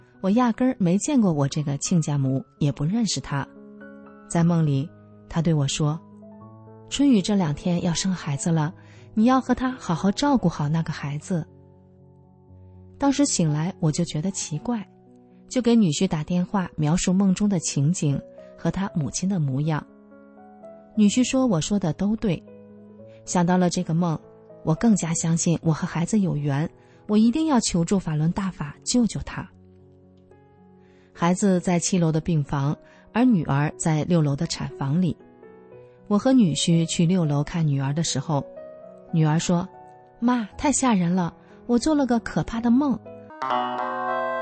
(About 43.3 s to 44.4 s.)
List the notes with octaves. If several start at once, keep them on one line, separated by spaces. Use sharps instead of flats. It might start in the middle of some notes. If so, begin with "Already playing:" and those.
Already playing: D#4
C3
B2 F#4
B2 C5
E5